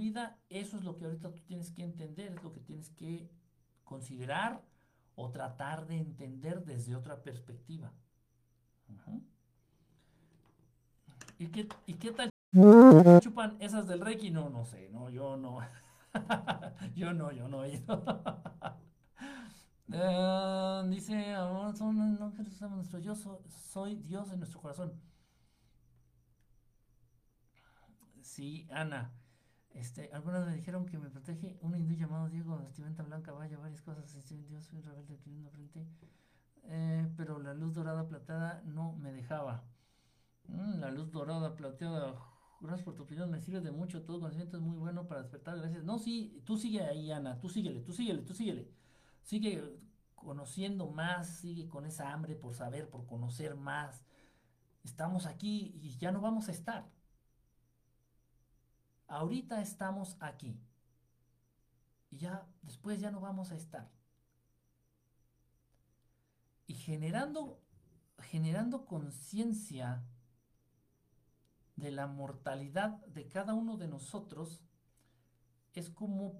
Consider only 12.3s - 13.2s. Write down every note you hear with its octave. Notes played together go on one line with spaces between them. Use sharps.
F#3
G#3
A#3
C4
D#3
F#3
F3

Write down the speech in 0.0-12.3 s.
vida, eso es lo que ahorita tú tienes que entender, es lo que tienes que considerar o tratar de entender desde otra perspectiva. ¿Y, qué, ¿Y qué tal